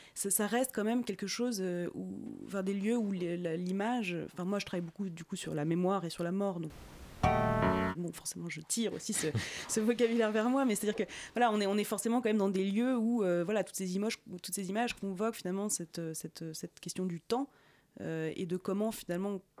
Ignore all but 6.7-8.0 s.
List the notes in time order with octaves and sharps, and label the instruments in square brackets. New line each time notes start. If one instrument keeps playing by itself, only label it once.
[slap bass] D#1 D3 [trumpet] A3 [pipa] F#4 G4 D#5
[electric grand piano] F#2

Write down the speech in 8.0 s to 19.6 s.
bon, forcément, je tire aussi ce, ce vocabulaire vers moi, mais c'est-à-dire que voilà, on est, on est forcément quand même dans des lieux où euh, voilà, toutes ces images, toutes ces images convoquent finalement cette, euh, cette, cette question du temps euh, et de comment finalement